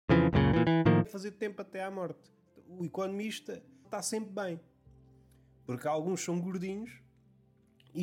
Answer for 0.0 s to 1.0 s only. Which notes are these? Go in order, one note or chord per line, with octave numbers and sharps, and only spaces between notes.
F2 C#3 E3 F3
C#2 F#2 A#2 C#3
A#2 E3
E3
A2 D#3 F3 A#3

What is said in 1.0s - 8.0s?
fazer tempo até à morte. O economista está sempre bem. Porque alguns são gordinhos e